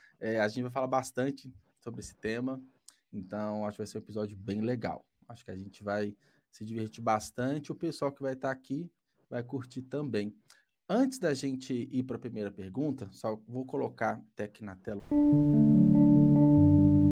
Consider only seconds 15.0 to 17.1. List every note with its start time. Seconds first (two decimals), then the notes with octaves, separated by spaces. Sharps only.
15.11 D4
15.32 D3
15.54 A3
15.74 F#3
15.95 D4
16.15 D3
16.36 D4
16.57 F#2
16.78 G3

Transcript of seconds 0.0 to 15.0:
é, a gente vai falar bastante sobre esse tema. Então, acho que vai ser um episódio bem legal. Acho que a gente vai se divertir bastante. O pessoal que vai estar aqui vai curtir também. Antes da gente ir para a primeira pergunta, só vou colocar até aqui na tela